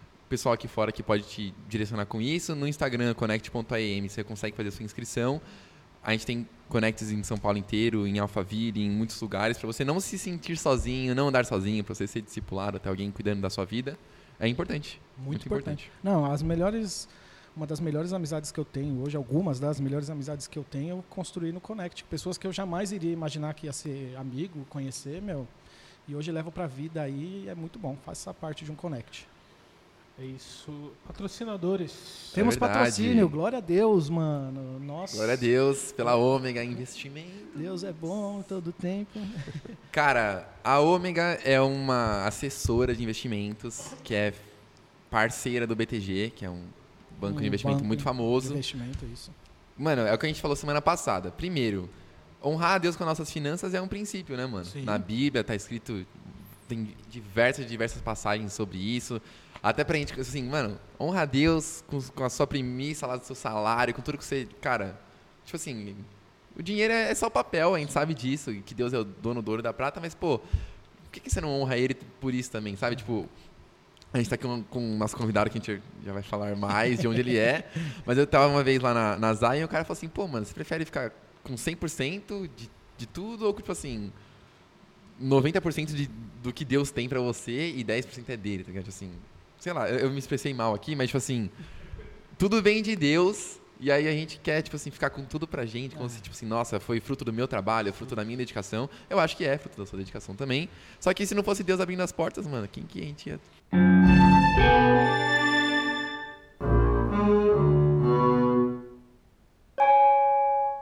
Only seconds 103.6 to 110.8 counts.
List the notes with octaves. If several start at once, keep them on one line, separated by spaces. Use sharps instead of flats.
F#2 F3
G1 D#2 A5
B2 B3 G4 A4 G#5
D4 A6
A#1
G#3
D2
B2
C#5 G#5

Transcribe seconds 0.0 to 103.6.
pessoal aqui fora que pode te direcionar com isso. No Instagram, connect.am, você consegue fazer a sua inscrição. A gente tem Connects em São Paulo inteiro, em Alphaville, em muitos lugares, para você não se sentir sozinho, não andar sozinho, para você ser discipulado, ter alguém cuidando da sua vida. É importante. Muito, importante. Não, as melhores. uma das melhores amizades que eu tenho hoje, algumas das melhores amizades que eu tenho, eu construí no Connect. Pessoas que eu jamais iria imaginar que ia ser amigo, conhecer, meu. E hoje levo pra vida aí, é muito bom. Faça parte de um Connect. É isso. Patrocinadores. Temos verdade. patrocínio, glória a Deus, mano. Nossa. Glória a Deus pela Ômega Investimento. Deus é bom todo tempo. Cara, a Ômega é uma assessora de investimentos que é parceira do BTG, que é um banco de Um investimento banco muito de famoso. Investimento, isso. Mano, é o que a gente falou semana passada. Primeiro, honrar a Deus com nossas finanças é um princípio, né, mano? Sim. Na Bíblia tá escrito, tem diversas, diversas passagens sobre isso. Até pra gente, assim, mano, honra a Deus com, com a sua premissa lá do seu salário, com tudo que você. Cara, tipo assim, o dinheiro é é só papel, a gente sabe disso, que Deus é o dono do ouro da prata, mas, pô, por que, que você não honra ele por isso também, sabe? Tipo, a gente tá aqui com, com o nosso convidado que a gente já vai falar mais de onde ele é. Mas eu tava uma vez lá na, na Zion e o cara falou assim, pô, mano, você prefere ficar com 100% de, de tudo ou tipo assim, 90% de, do que Deus tem pra você e 10% é dele, tá ligado? Tipo Assim, sei lá, eu, me expressei mal aqui, mas tipo assim, tudo vem de Deus e aí a gente quer, tipo assim, ficar com tudo pra gente, como se, tipo assim, nossa, foi fruto do meu trabalho, fruto da minha dedicação. Eu acho que é fruto da sua dedicação também. Só que se não fosse Deus abrindo as portas, mano, quem que a gente ia